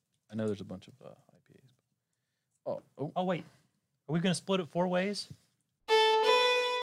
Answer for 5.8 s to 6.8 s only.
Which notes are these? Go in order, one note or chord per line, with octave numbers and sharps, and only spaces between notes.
A4
B4